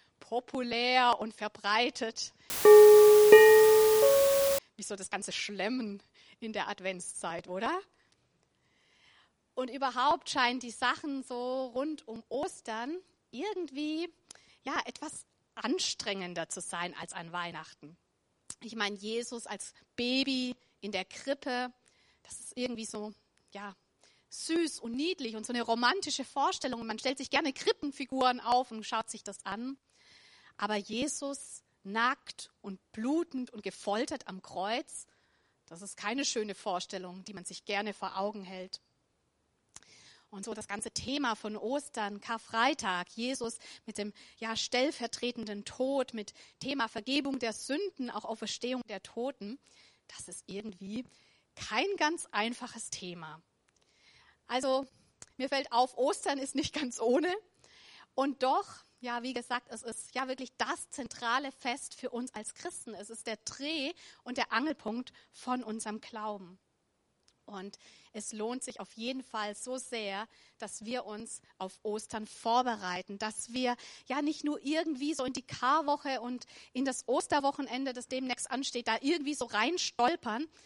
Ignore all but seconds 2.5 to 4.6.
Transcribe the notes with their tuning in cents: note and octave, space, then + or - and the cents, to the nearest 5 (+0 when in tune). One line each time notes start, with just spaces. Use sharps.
G#4 +25
A4 -25
C#5 -5